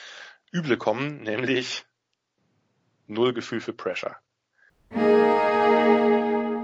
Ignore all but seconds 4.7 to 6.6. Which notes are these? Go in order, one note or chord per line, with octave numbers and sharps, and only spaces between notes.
A#3 D#4 G#4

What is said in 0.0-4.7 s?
Üble kommen, nämlich null Gefühl für Pressure.